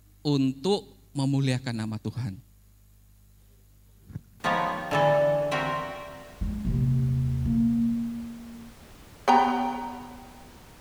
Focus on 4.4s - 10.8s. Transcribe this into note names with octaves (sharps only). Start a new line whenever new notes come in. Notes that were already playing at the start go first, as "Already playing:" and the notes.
F3 B3 D#4 G4 C#5
D3 E3 A4
C4 F#4 A#4 E5 G5
G#3
D#1 C3
A#3
B3 G5 A#5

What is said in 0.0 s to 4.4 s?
untuk memuliakan nama Tuhan.